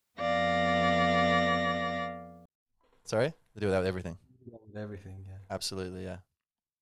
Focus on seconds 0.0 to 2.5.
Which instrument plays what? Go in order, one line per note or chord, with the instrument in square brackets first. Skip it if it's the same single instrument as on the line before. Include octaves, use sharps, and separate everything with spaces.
[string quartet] F2 B3 D5 F5 A#6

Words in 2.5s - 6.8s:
sorry, they do that with everything. That With everything, yeah. Absolutely, yeah.